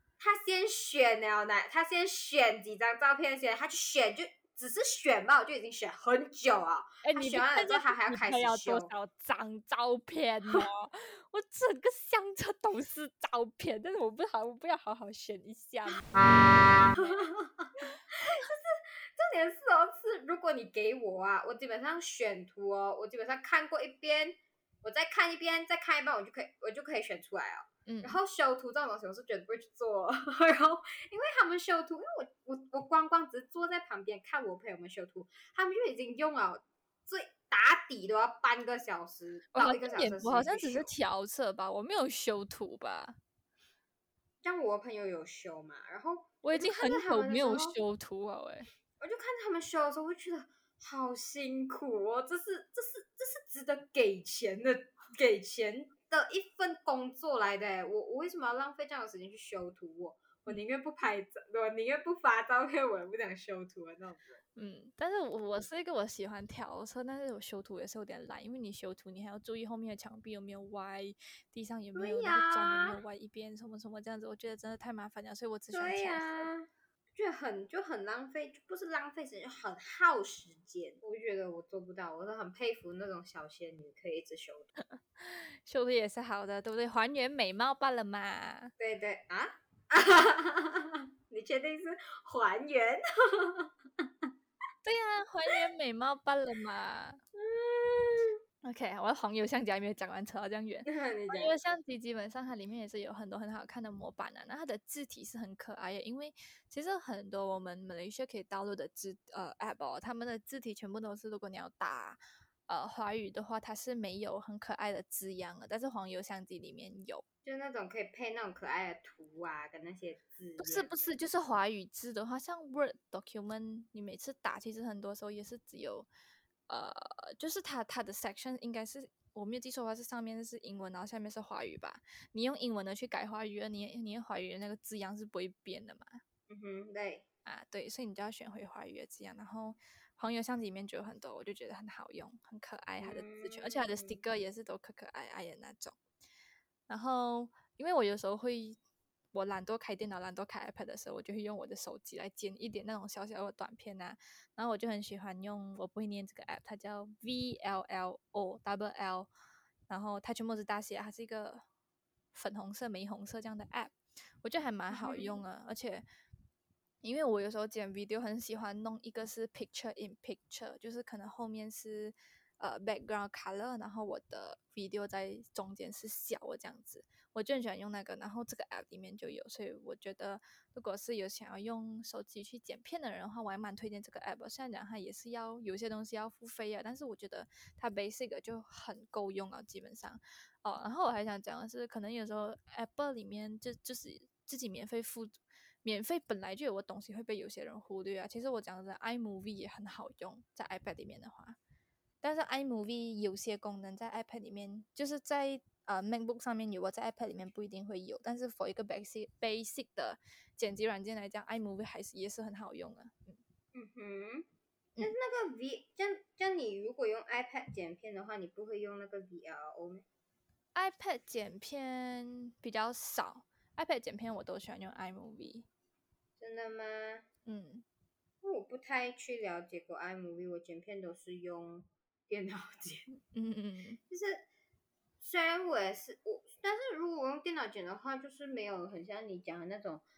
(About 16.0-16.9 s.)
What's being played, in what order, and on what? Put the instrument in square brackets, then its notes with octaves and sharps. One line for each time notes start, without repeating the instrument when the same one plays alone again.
[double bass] F#1 A#2 [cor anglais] G3